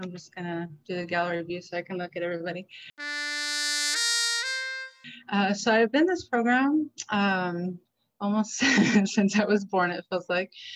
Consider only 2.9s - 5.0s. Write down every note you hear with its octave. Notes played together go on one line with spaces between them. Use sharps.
D4
A#4
C5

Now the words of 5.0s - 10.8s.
Uh, so I've been this program um, almost since I was born, it feels like.